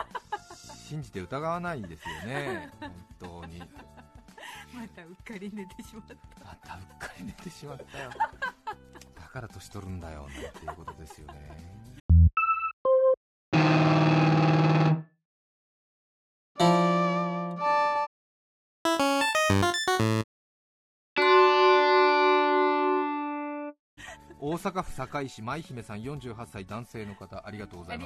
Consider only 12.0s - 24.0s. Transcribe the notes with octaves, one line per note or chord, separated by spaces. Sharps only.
E2
E6
C5
D#3 F3
F3 E4 D5
D5 A5
E4
C#4
A5
D#5
G2
F4
A6
F#4
A2
D4 F#4 C6